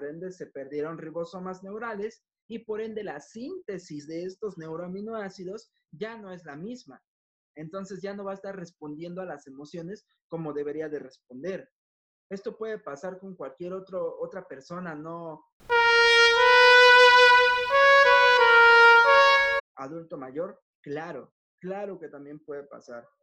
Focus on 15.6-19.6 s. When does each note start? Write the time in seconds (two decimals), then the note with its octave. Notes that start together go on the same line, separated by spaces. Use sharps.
15.71 A#4
16.38 B4
17.71 C#5
18.05 B4
18.39 A#4
19.06 C#5